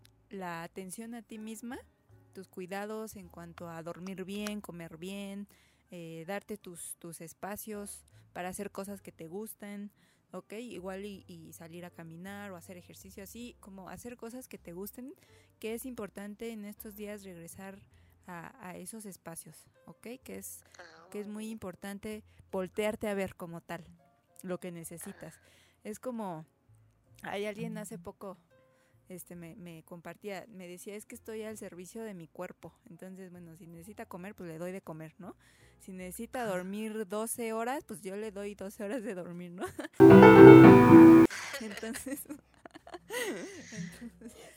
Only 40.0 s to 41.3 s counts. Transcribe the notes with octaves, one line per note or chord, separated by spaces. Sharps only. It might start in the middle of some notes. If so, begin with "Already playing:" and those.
Already playing: C3 E3 E4 F#4 G4
C2 B4
A4
C3 E3 G4
A4
A1 B3
A2 E3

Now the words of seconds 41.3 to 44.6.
entonces, entonces,